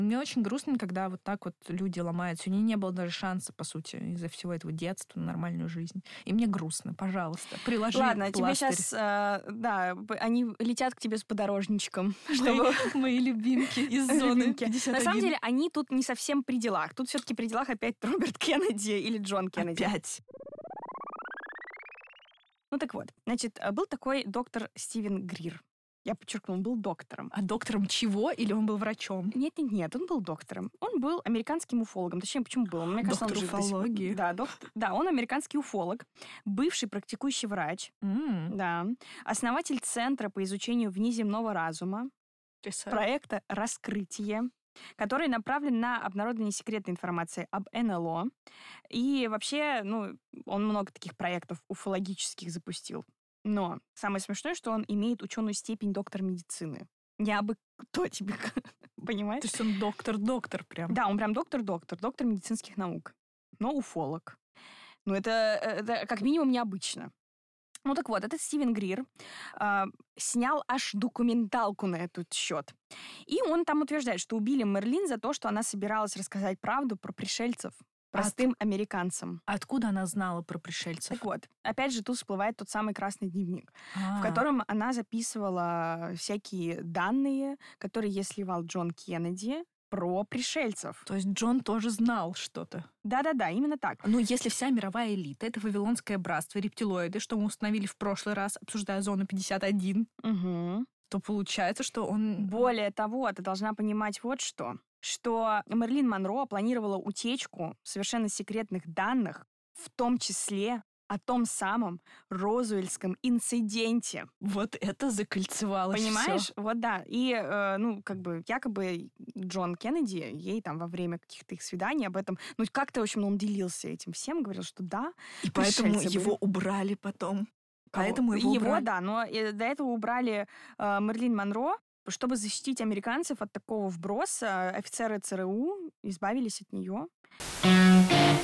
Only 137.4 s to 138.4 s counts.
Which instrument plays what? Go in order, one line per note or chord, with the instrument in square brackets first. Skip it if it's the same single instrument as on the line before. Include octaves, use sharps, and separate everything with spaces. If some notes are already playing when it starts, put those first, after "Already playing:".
[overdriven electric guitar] F#3
D3 F4